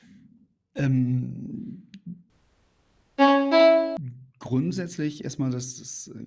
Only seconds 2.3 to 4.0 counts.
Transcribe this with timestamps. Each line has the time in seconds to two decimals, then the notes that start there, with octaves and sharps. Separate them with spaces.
3.19 C#4
3.52 E4